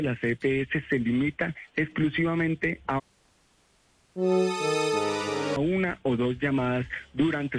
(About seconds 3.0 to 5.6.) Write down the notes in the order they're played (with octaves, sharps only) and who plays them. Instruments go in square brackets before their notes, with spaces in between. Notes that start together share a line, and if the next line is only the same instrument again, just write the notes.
[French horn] F#3 [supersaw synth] A4 D#6
[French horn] D#3
[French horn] G#2 [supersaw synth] B4 A#5 D6
[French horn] G#2 [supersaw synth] D3 C#4 A#4